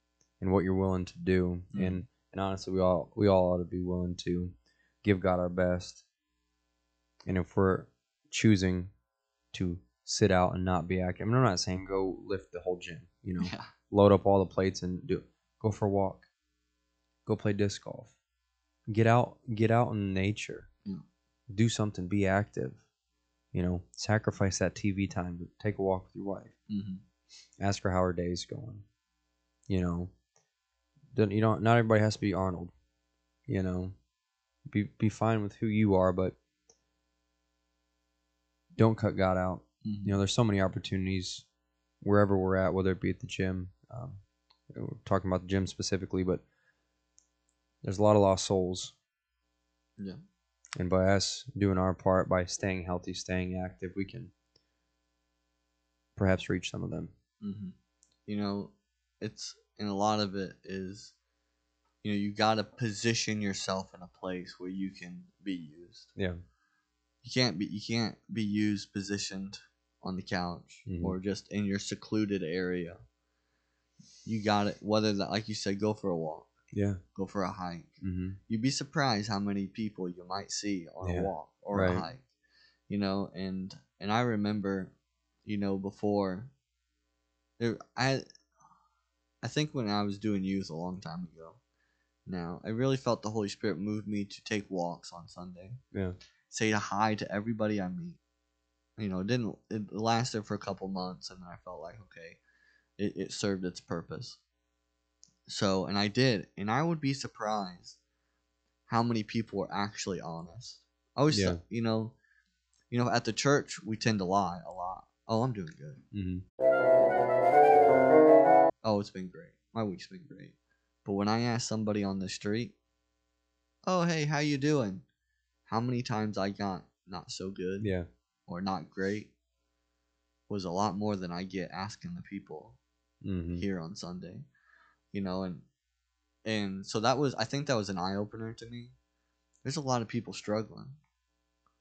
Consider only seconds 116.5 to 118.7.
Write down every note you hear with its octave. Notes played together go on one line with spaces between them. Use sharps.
C2 E5
F5
B2 E5
C#2
F#5
B2 F5
E5
C2
F5
D3 F#5
G5
F#2 F#5
F5
C3
D#3
C#3 E5
E3 F#5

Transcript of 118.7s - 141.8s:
Oh, it's been great. My week's been great. But when I ask somebody on the street, "Oh, hey, how you doing?" How many times I got not so good yeah or not great was a lot more than I get asking the people mm-hmm. here on Sunday. You know, and and so that was I think that was an eye opener to me. There's a lot of people struggling.